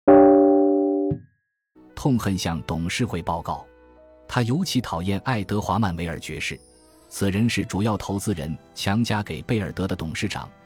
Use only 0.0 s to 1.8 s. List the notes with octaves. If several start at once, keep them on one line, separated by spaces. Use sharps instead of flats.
D4 G4 C#5 F5 G5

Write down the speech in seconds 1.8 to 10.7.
痛恨向董事会报告。他尤其讨厌爱德华·曼维尔爵士，此人是主要投资人强加给贝尔德的董事长。